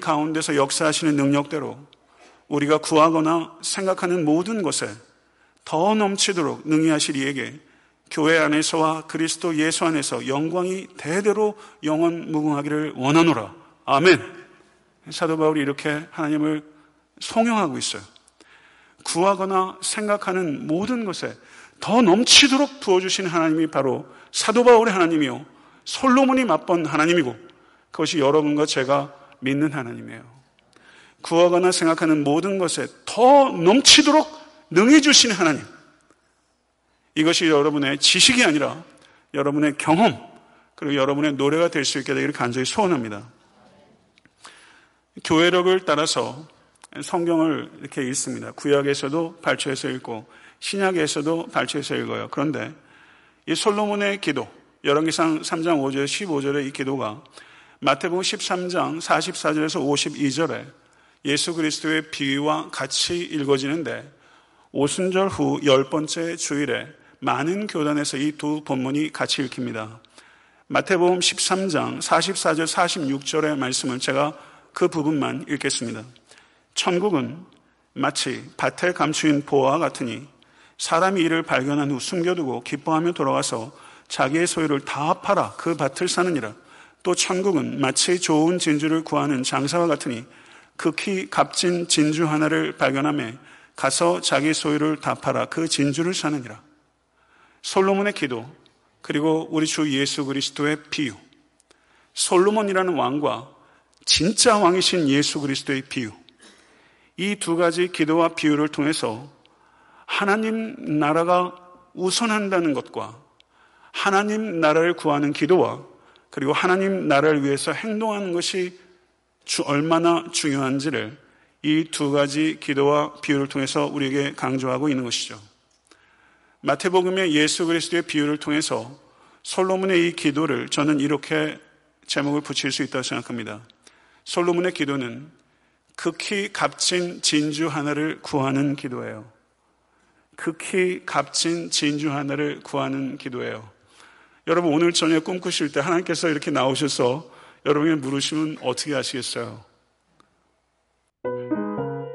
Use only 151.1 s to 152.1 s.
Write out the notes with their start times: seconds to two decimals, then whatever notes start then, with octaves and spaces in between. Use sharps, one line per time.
151.24 B2 B4
151.51 G#3 D#4
151.77 C#3 A#4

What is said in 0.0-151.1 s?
가운데서 역사하시는 능력대로 우리가 구하거나 생각하는 모든 것에 더 넘치도록 능히 하실 이에게 교회 안에서와 그리스도 예수 안에서 영광이 대대로 영원 무궁하기를 원하노라. 아멘. 사도 바울이 이렇게 하나님을 송영하고 있어요. 구하거나 생각하는 모든 것에 더 넘치도록 부어주신 하나님이 바로 사도 바울의 하나님이요. 솔로몬이 맛본 하나님이고 그것이 여러분과 제가 믿는 하나님이에요. 구하거나 생각하는 모든 것에 더 넘치도록 능해 주신 하나님. 이것이 여러분의 지식이 아니라 여러분의 경험 그리고 여러분의 노래가 될수 있게 되기를 간절히 소원합니다. 교회력을 따라서 성경을 이렇게 읽습니다. 구약에서도 발췌해서 읽고 신약에서도 발췌해서 읽어요. 그런데 이 솔로몬의 기도, 열왕기상 3장 5절 15절의 이 기도가 마태복음 13장 44절에서 52절에 예수 그리스도의 비유와 같이 읽어지는데 오순절 후열 번째 주일에 많은 교단에서 이두 본문이 같이 읽힙니다. 마태복음 13장 44절 46절의 말씀을 제가 그 부분만 읽겠습니다. 천국은 마치 밭에 감추인 보화와 같으니 사람이 이를 발견한 후 숨겨두고 기뻐하며 돌아와서 자기의 소유를 다 팔아 그 밭을 사느니라. 또 천국은 마치 좋은 진주를 구하는 장사와 같으니 극히 값진 진주 하나를 발견함에 가서 자기 소유를 다 팔아 그 진주를 사느니라. 솔로몬의 기도 그리고 우리 주 예수 그리스도의 비유. 솔로몬이라는 왕과 진짜 왕이신 예수 그리스도의 비유. 이두 가지 기도와 비유를 통해서 하나님 나라가 우선한다는 것과 하나님 나라를 구하는 기도와 그리고 하나님 나라를 위해서 행동하는 것이 얼마나 중요한지를 이두 가지 기도와 비유를 통해서 우리에게 강조하고 있는 것이죠. 마태복음의 예수 그리스도의 비유를 통해서 솔로몬의 이 기도를 저는 이렇게 제목을 붙일 수 있다고 생각합니다. 솔로몬의 기도는 극히 값진 진주 하나를 구하는 기도예요. 극히 값진 진주 하나를 구하는 기도예요. 여러분 오늘 저녁 꿈꾸실 때 하나님께서 이렇게 나오셔서 여러분이 물으시면 어떻게 하시겠어요?